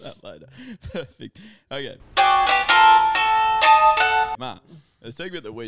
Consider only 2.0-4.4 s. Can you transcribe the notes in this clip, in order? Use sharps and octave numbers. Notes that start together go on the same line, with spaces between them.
F#4 G#4 D5 G5
B3 E4 G4
F4 A4 A#4
F#4 A4
D#5 A5 C#6 D#6
A4 F#5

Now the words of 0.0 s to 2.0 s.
that later. Perfect. Okay,